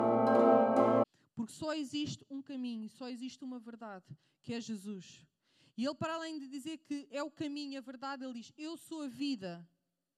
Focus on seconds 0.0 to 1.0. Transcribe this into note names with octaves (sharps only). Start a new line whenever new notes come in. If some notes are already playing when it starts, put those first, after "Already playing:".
Already playing: A#2 A3 C4
C4
A#2 A3 A#3
A#2 A3 C4